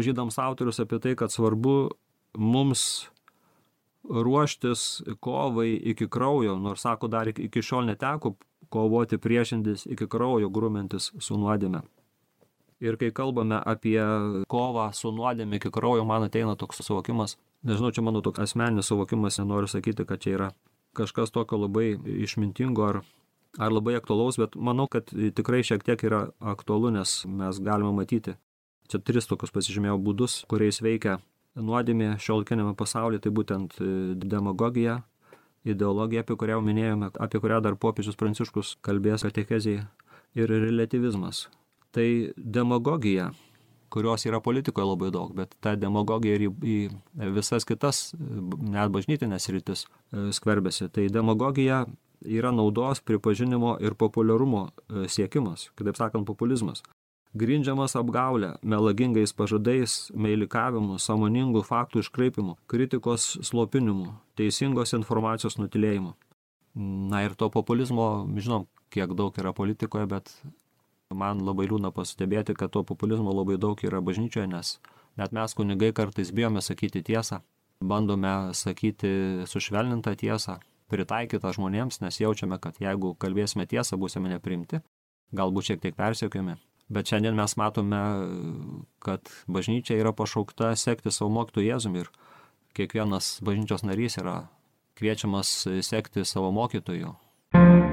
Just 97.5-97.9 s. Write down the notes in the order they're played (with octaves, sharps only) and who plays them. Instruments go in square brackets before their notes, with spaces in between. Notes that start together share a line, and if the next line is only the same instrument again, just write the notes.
[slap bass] D2 F3